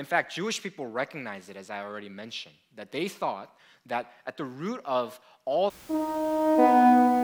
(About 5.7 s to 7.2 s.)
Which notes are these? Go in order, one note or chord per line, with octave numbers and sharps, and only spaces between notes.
D#4
B3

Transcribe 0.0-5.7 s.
in fact, Jewish people recognize it, as I already mentioned, that they thought that at the root of all